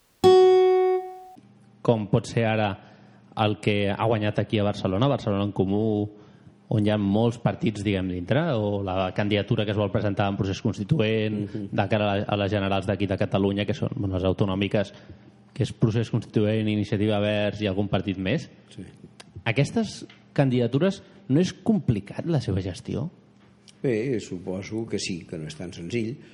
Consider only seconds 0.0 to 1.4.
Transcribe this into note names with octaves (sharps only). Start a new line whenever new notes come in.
F#4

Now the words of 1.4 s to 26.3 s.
com pot ser ara el que ha guanyat aquí a Barcelona, Barcelona en Comú, on hi ha molts partits, diguem, dintre, o la candidatura que es vol presentar en procés constituent de cara a, la, a les generals d'aquí de Catalunya, que són bueno, les autonòmiques, que és procés constituent, iniciativa verds i algun partit més. Sí. Aquestes candidatures no és complicat la seva gestió? Bé, suposo que sí, que no és tan senzill